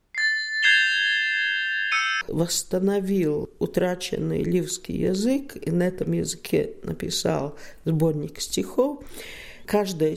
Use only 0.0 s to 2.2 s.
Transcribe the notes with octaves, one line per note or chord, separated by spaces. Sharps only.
A6 C7
G6 G#6 C7 E7 F7 G7
E6 G6 C#7 D#7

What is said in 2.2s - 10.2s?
восстановил утраченный ливский язык и на этом языке написал сборник стихов. Каждое